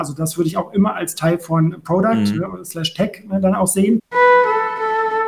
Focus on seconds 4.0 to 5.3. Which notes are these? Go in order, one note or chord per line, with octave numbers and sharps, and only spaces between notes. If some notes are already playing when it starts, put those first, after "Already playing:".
B4
A4
A4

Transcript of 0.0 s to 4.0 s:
Also das würde ich auch immer als Teil von Product mhm. ne, slash Tech ne, dann auch sehen.